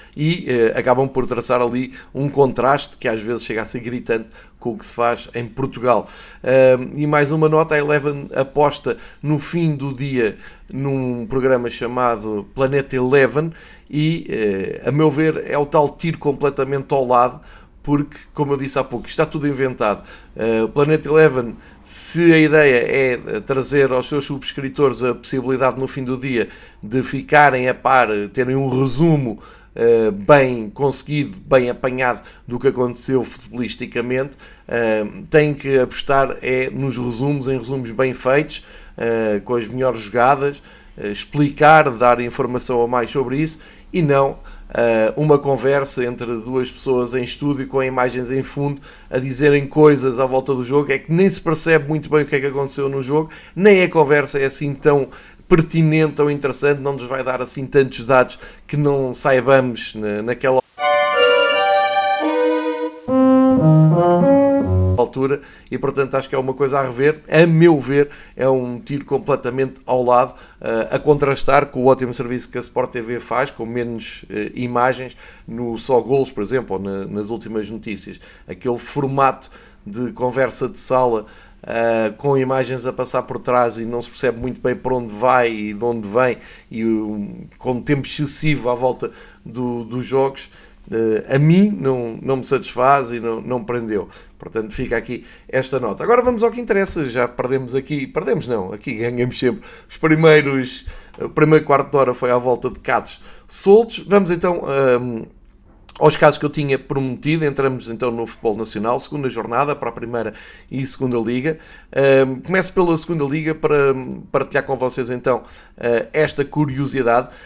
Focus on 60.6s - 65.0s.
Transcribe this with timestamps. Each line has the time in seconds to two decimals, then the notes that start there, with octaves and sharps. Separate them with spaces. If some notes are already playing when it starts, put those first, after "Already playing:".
60.79 D5 F#5 C6
61.15 B4 C#5 F6
61.56 G5
62.24 D#4 B4
63.10 C4
63.61 D#3
63.95 F3
64.24 C#4
64.65 F#2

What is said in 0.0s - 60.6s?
e uh, acabam por traçar ali um contraste que às vezes chega a ser gritante com o que se faz em Portugal. E mais uma nota: a Eleven aposta no fim do dia num programa chamado Planeta Eleven e, uh, a meu ver, é o tal tiro completamente ao lado porque, como eu disse há pouco, está tudo inventado. Uh, Planeta Eleven, se a ideia é trazer aos seus subscritores a possibilidade no fim do dia de ficarem a par, terem um resumo uh, bem conseguido, bem apanhado do que aconteceu futbolisticamente, uh, tem que apostar é nos resumos, em resumos bem feitos, com as melhores jogadas, explicar, dar informação a mais sobre isso e não uh, uma conversa entre duas pessoas em estúdio com imagens em fundo a dizerem coisas à volta do jogo, é que nem se percebe muito bem o que é que aconteceu no jogo, nem a conversa é assim tão pertinente ou interessante, não nos vai dar assim tantos dados que não saibamos na, naquela